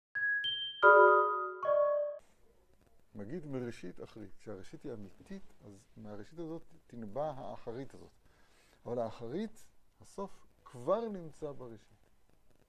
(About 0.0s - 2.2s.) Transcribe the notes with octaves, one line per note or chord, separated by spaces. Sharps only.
G#6
G7
F#4 G#4 D5 B5 D#6 F6
D#6
D5 D#5 C#6